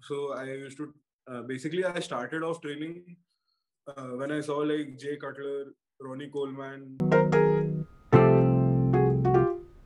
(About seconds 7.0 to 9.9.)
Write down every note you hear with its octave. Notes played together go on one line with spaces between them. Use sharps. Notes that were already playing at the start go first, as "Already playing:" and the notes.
Already playing: D#3 F#3 B3 D#4
A#4 C5
G#4 A#4
C2 C3 F3 A3 C4 G4 A4
F#4 G#4
F#4
F4 G4